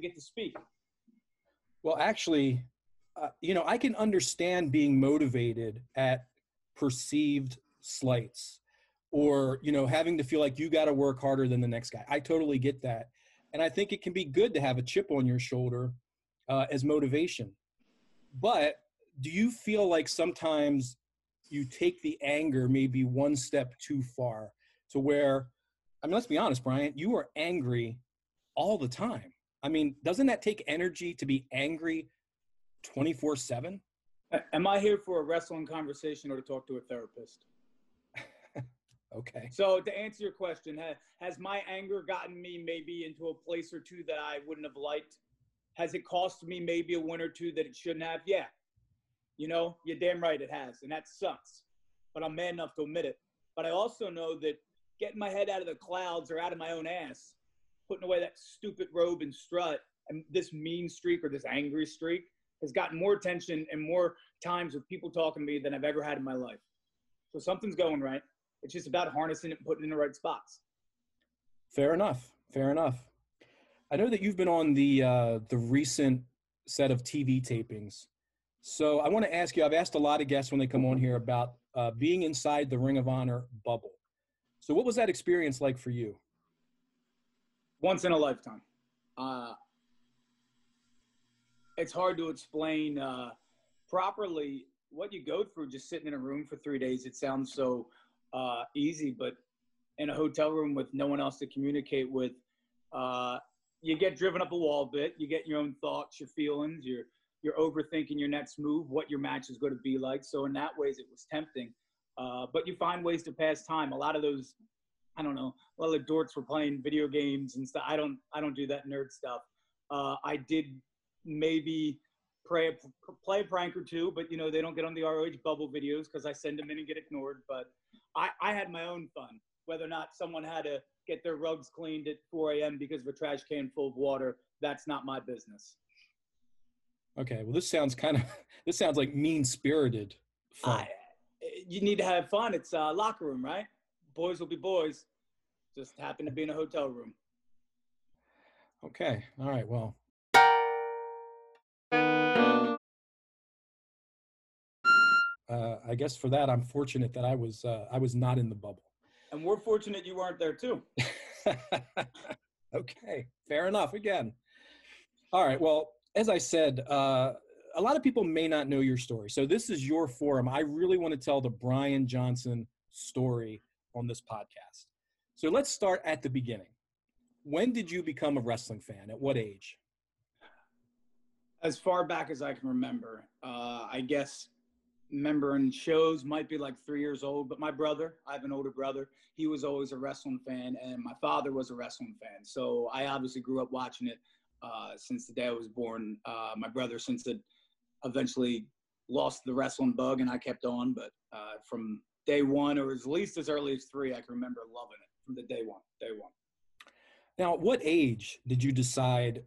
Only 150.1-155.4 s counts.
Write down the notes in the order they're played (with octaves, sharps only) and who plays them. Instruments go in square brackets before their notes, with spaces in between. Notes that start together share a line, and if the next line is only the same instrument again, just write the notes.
[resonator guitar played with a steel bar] A#4 D5 F#5 G5
[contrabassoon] D#3 [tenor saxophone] B3
[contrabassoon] B2 [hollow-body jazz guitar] A#3 [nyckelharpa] D4
[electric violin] F6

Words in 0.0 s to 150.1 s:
get to speak. Well, actually, uh, you know, I can understand being motivated at perceived slights or, you know, having to feel like you got to work harder than the next guy. I totally get that. And I think it can be good to have a chip on your shoulder uh, as motivation. But do you feel like sometimes you take the anger maybe one step too far to where, I mean, let's be honest, Brian, you are angry all the time. I mean, doesn't that take energy to be angry 24 7? Am I here for a wrestling conversation or to talk to a therapist? okay. So, to answer your question, has my anger gotten me maybe into a place or two that I wouldn't have liked? Has it cost me maybe a win or two that it shouldn't have? Yeah. You know, you're damn right it has. And that sucks. But I'm man enough to admit it. But I also know that getting my head out of the clouds or out of my own ass, putting away that stupid robe and strut, and this mean streak or this angry streak has gotten more attention and more times with people talking to me than I've ever had in my life. So something's going right. It's just about harnessing it and putting it in the right spots. Fair enough. Fair enough. I know that you've been on the uh, the recent set of TV tapings. So I want to ask you. I've asked a lot of guests when they come on here about uh, being inside the Ring of Honor bubble. So what was that experience like for you? Once in a lifetime. Uh, it's hard to explain uh, properly what you go through just sitting in a room for three days. It sounds so uh, easy, but in a hotel room with no one else to communicate with, uh, you get driven up a wall a bit. You get your own thoughts, your feelings. You're you're overthinking your next move, what your match is going to be like. So in that ways, it was tempting. Uh, but you find ways to pass time. A lot of those, I don't know, a lot of the dorks were playing video games and stuff. I don't I don't do that nerd stuff. Uh, I did maybe play play a prank or two, but you know they don't get on the ROH bubble videos because I send them in and get ignored. But I, I had my own fun. Whether or not someone had to get their rugs cleaned at 4 a.m. because of a trash can full of water. That's not my business. Okay, well, this sounds kind of this sounds like mean spirited. You need to have fun. It's a locker room, right? Boys will be boys. Just happen to be in a hotel room. Okay, all right. Well,